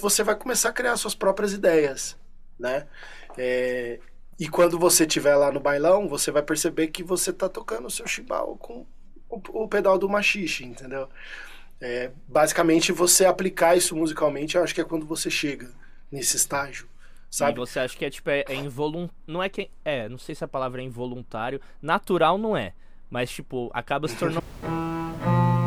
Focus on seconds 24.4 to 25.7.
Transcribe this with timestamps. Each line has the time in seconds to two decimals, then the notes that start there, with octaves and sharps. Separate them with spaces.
24.62 E3
25.16 B2 F3